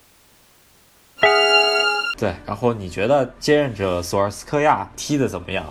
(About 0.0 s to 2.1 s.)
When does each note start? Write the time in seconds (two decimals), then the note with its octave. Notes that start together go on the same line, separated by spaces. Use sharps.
1.23 G#4 E5 F#5 F6